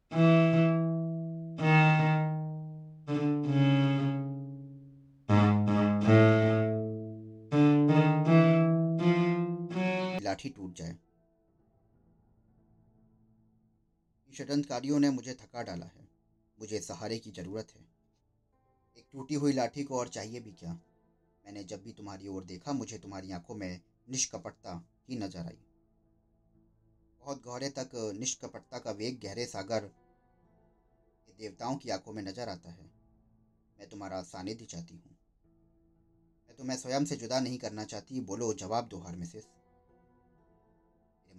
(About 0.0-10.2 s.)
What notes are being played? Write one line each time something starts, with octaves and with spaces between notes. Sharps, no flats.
E3
D#3
D3
C#3
G#2
G#2
A2
D3
D#3
E3
F3
F#3